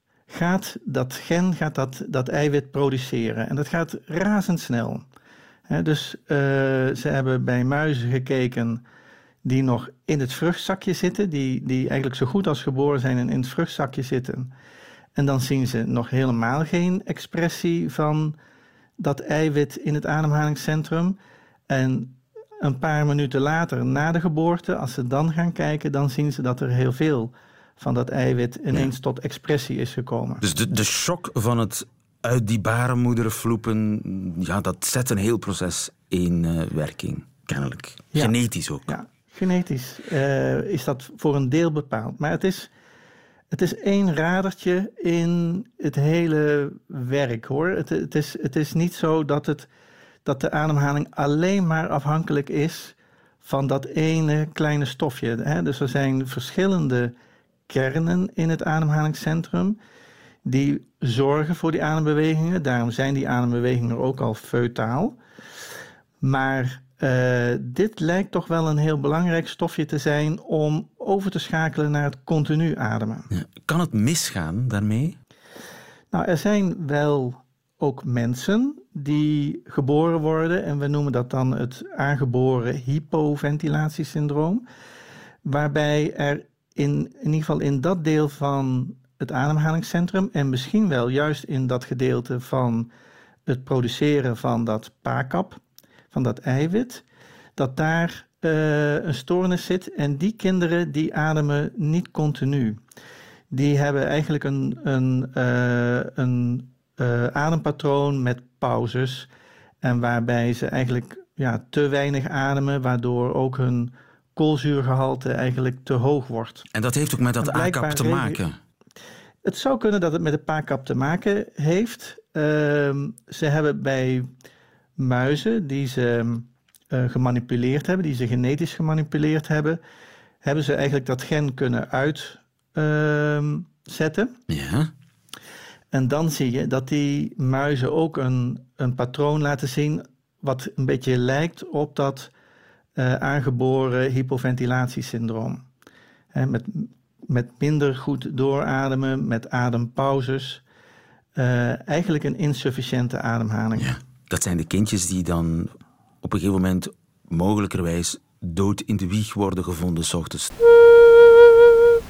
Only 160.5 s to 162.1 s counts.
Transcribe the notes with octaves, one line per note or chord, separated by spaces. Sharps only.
A#4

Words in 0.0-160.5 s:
gaat dat gen gaat dat, dat eiwit produceren. En dat gaat razendsnel. He, dus uh, ze hebben bij muizen gekeken die nog in het vruchtzakje zitten, die, die eigenlijk zo goed als geboren zijn en in het vruchtzakje zitten. En dan zien ze nog helemaal geen expressie van dat eiwit in het ademhalingscentrum. En een paar minuten later, na de geboorte, als ze dan gaan kijken, dan zien ze dat er heel veel van dat eiwit ineens ja. tot expressie is gekomen. Dus de, de shock van het uit die baarmoeder vloepen, ja, dat zet een heel proces in uh, werking, kennelijk. Ja. Genetisch ook. Ja, genetisch uh, is dat voor een deel bepaald. Maar het is, het is één radertje in het hele werk hoor. Het, het, is, het is niet zo dat, het, dat de ademhaling alleen maar afhankelijk is van dat ene kleine stofje. Hè? Dus er zijn verschillende kernen in het ademhalingscentrum die zorgen voor die adembewegingen. Daarom zijn die adembewegingen ook al feutaal. Maar uh, dit lijkt toch wel een heel belangrijk stofje te zijn om over te schakelen naar het continu ademen. Ja. Kan het misgaan daarmee? Nou, er zijn wel ook mensen die geboren worden, en we noemen dat dan het aangeboren hypoventilatiesyndroom, waarbij er in, in ieder geval in dat deel van het ademhalingscentrum en misschien wel juist in dat gedeelte van het produceren van dat paakap, van dat eiwit, dat daar uh, een stoornis zit en die kinderen die ademen niet continu. Die hebben eigenlijk een, een, uh, een uh, adempatroon met pauzes en waarbij ze eigenlijk ja, te weinig ademen, waardoor ook hun koolzuurgehalte eigenlijk te hoog wordt. En dat heeft ook met dat A-kap te maken? Het zou kunnen dat het met de paakap te maken heeft. Ehm, ze hebben bij muizen die ze uh, gemanipuleerd hebben, die ze genetisch gemanipuleerd hebben, hebben ze eigenlijk dat gen kunnen uitzetten. ja. En dan zie je dat die muizen ook een, een patroon laten zien wat een beetje lijkt op dat uh, aangeboren hypoventilatiesyndroom. He, met, met minder goed doorademen, met adempauzes. Uh, eigenlijk een insufficiënte ademhaling. Ja, dat zijn de kindjes die dan op een gegeven moment mogelijkerwijs dood in de wieg worden gevonden s ochtends.